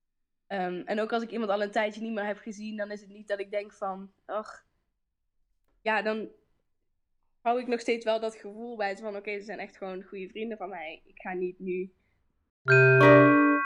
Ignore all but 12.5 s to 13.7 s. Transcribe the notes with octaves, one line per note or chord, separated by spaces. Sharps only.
C3 F6 G6 D#7
D4 G#4 A#4 D5 C#6 B6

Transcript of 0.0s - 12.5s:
Ehm, en ook als ik iemand al een tijdje niet meer heb gezien, dan is het niet dat ik denk van, ach, ja, dan hou ik nog steeds wel dat gevoel bij van, oké, ze zijn echt gewoon goede vrienden van mij. Ik ga niet nu